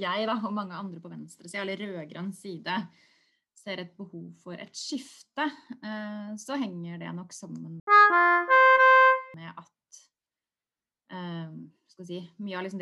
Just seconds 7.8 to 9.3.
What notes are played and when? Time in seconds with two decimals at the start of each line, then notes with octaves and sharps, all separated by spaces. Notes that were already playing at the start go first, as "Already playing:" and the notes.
7.89 G#4
8.11 F4
8.50 C5
8.78 C5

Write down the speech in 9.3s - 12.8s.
med at eh, si, mye av liksom